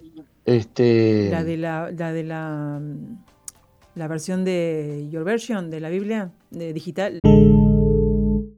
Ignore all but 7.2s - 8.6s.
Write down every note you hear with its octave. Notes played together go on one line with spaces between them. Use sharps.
A1 D3 G#3 A4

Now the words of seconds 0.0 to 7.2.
Este, la de la, de la, la versión de Your Version de la Biblia, de digital.